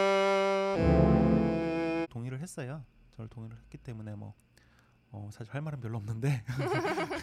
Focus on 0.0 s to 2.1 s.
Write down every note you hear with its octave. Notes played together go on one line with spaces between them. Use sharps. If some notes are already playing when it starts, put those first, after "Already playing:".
Already playing: G3
D2 C#3 E3 F3 A3 C4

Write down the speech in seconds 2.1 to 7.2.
동의를 했어요. 저를 동의를 했기 때문에 뭐 어, 사실 할 말은 별로 없는데